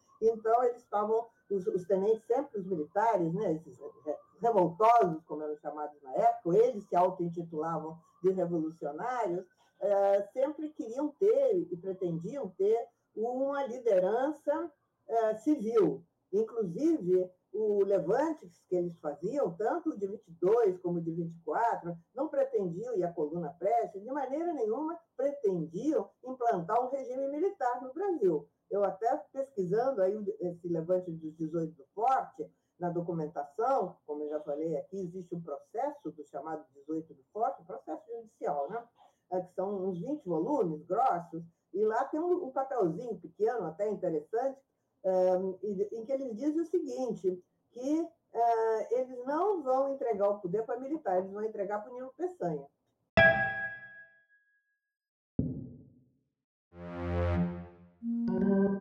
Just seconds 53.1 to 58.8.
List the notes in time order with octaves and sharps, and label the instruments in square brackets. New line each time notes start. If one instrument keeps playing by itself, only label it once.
[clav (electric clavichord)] E5 G5 [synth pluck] G#6
[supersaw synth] F2
[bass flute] A#3
[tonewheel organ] F#3
G3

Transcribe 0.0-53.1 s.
então eles estavam, os, os, tenentes, sempre os militares, né? esses revoltosos, como eram chamados na época, eles se auto-intitulavam de revolucionários, é, sempre queriam ter e pretendiam ter uma liderança é, civil. Inclusive, o levante que eles faziam, tanto de 22 como de 24, não pretendiam, e a coluna Preste, de maneira nenhuma pretendiam implantar um regime militar no Brasil. Eu até pesquisando aí esse levante dos 18 do Forte, na documentação, como eu já falei aqui, existe um processo do chamado 18 do Forte, processo judicial, né? É, que são uns 20 volumes grossos, e lá tem um papelzinho pequeno, até interessante, em que eles dizem o seguinte, que eles não vão entregar o poder para militares, eles vão entregar para o Nilo Peçanha.